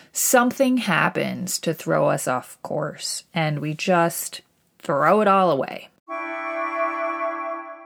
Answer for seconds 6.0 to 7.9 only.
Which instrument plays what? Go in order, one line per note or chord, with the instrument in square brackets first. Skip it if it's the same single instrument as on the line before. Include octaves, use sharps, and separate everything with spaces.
[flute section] D4 E4 G5 C#6